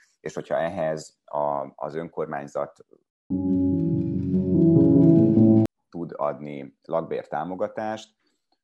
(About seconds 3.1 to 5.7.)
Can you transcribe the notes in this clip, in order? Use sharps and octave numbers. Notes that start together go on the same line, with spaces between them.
F#2 C#4
F#2
E3
C#3
F#2
F#2
E3
C#3
E3
A2
A2